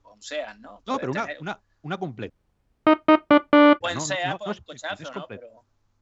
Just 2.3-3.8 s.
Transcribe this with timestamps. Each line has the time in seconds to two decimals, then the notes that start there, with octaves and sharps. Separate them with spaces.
2.87 D#4
3.08 D#4
3.31 D4
3.53 D4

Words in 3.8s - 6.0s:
Buen ¿no? SEAT, pues, cochazo, ¿no? Pero...